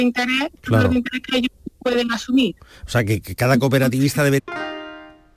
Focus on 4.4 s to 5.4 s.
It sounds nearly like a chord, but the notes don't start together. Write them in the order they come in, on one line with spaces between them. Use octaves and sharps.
F4 F5 D#4 G4